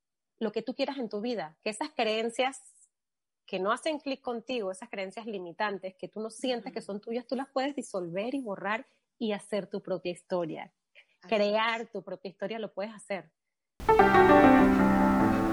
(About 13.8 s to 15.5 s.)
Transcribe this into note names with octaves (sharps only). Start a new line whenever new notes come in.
A4
C2 G4
C2 F#4
D4
C2
C4
G3 C4
C2
C2
A2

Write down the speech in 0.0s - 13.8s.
lo que tú quieras en tu vida, que esas creencias que no hacen clic contigo, esas creencias limitantes que tú no sientes que son tuyas, tú las puedes disolver y borrar y hacer tu propia historia. Crear tu propia historia lo puedes hacer.